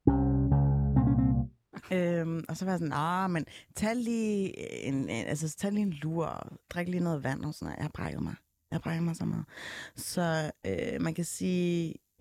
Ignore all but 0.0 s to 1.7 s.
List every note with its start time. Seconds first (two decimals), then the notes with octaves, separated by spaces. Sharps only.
0.07 C2 C3 C#4
0.51 C#2 C#3
0.96 C2 A#2 C4
1.07 C#4
1.18 C4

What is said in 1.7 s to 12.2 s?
øhm, og så var jeg sådan, ah, men tag lige en, en, altså, tag lige en lur og drik lige noget vand og sådan noget. Jeg har brækket mig. Jeg har brækket mig så meget. Så øh, man kan sige,